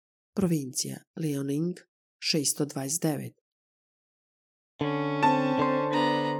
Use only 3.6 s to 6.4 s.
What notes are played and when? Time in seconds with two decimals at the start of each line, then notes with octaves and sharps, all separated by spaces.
4.81 D3 C#4
5.23 C4 A5
5.59 D3 C5
5.91 B3 D4 A#5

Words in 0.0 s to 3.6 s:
provincija Liaoning 629,